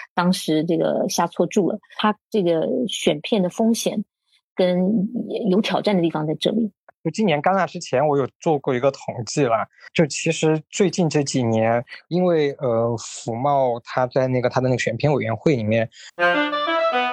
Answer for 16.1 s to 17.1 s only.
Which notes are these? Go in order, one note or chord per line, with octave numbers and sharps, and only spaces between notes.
F3
D4
D5
E4
E5
B3